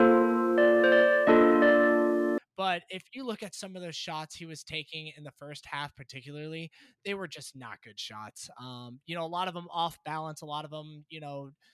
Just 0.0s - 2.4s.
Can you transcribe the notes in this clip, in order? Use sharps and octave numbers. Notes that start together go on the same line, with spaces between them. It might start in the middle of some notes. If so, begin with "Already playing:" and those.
Already playing: A#3 F4 A4 C5
D5
C5
D5
A#3 D4 F4 A4 D#5
D5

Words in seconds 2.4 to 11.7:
but if you look at some of those shots he was taking in the first half, particularly, they were just not good shots. Um, you know, a lot of them off balance, a lot of them, you know,